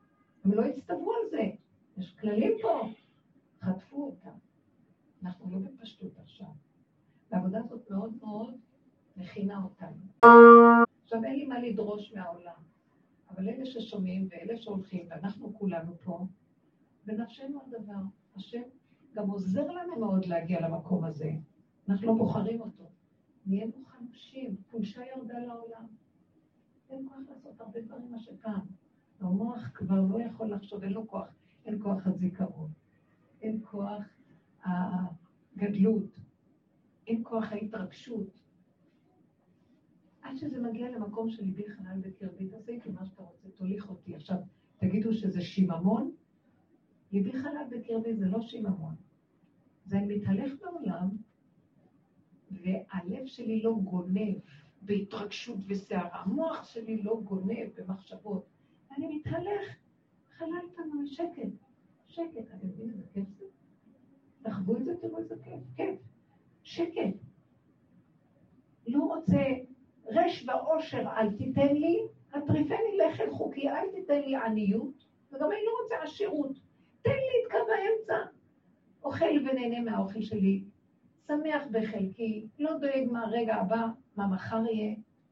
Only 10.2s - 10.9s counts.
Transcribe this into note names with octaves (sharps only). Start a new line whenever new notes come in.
A#3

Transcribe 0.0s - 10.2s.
הם לא הצטוו על זה, יש כללים פה, חטפו אותם. אנחנו לא בפשטות עכשיו. והעבודה הזאת מאוד מאוד מכינה אותנו.